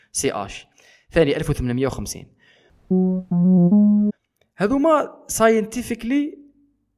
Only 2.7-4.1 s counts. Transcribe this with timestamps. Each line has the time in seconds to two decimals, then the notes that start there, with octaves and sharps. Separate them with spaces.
2.90 F#3
3.31 F3
3.45 F#3
3.57 F3
3.71 G#3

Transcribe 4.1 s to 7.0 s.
هذوما scientifically